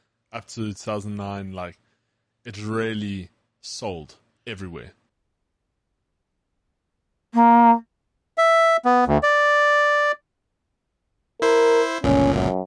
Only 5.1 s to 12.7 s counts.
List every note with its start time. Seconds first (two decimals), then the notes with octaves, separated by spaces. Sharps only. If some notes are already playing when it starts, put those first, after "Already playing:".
7.33 A#3
8.38 E5
8.85 B3
9.07 D2
9.23 D5
11.42 E4 A#4 C5
12.04 G1 C#2 A#2 C#4
12.34 F#2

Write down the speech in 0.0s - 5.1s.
up to 2009, like it really sold everywhere.